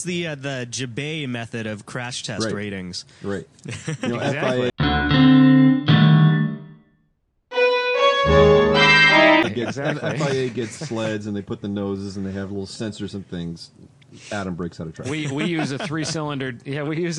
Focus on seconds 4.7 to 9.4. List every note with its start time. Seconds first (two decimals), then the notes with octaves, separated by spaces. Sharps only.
4.80 D2 D3
5.11 D3 C4
5.88 D3 D#3 F3 G3 A3
7.54 B4
7.94 C#5
8.24 D#2 G#3 C#5 A5
8.74 B5 D6 E6 G6 A#6 C7
9.10 G3 D#4 E4